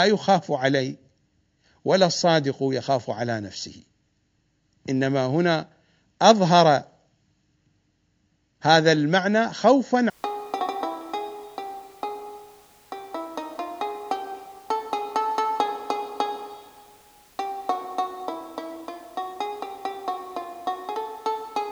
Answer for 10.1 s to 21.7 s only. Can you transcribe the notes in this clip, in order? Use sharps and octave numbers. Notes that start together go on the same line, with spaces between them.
G#4
G4
F#4
G4
E4
G#4
G4
G#4
G4
E4
D#4
F4
G#4
G4
A4
G#4
A4
A4
G#4
G#4
G#4
G4
F#4
F#4
E4
E4
F4
F#4
G#4
G4
G4
F#4
F4
F#4
G#4
A4
A4
G#4